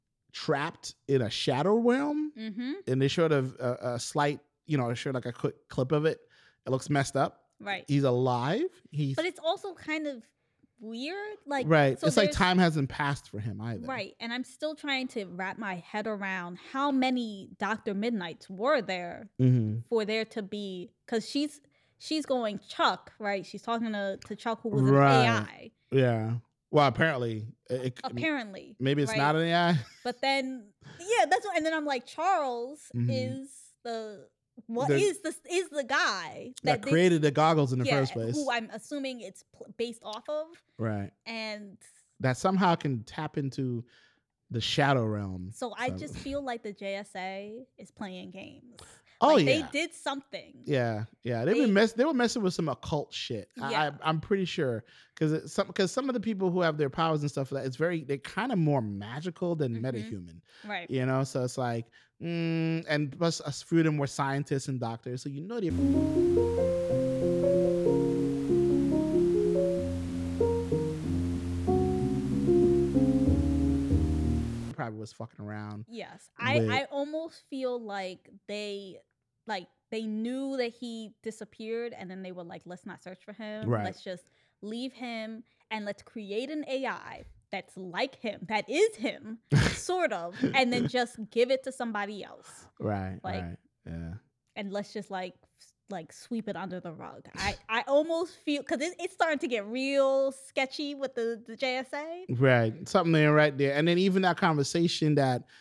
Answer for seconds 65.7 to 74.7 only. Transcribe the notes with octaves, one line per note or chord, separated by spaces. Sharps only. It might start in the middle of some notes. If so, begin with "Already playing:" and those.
Already playing: F2
C#4
C#3 D#4
F4
F2
A#4
F3 C5
C3 C5
F3 C5
C#5
F3
C5
C#3 A#4
C#3
C#2 F4
C#4
F3
D#4
F3 F4
G#4
F3
C#5
F2
F2
F2 A#4
D#3 A#4
F2
F2
C#2 F#4
C3
C#2
F4
C#2 F4
C#3 C4
D#2 C#4
C#3
D#2
A#2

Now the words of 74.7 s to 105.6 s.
probably was fucking around. Yes. I, With- I almost feel like they like they knew that he disappeared and then they were like, let's not search for him. Right. Let's just leave him and let's create an AI that's like him, that is him, sort of, and then just give it to somebody else. Right, Like- right, yeah, And let's just like like sweep it under the rug. I, I almost feel because it, it's starting to get real sketchy with the, the JSA. right. Something there, right there, and then even that conversation that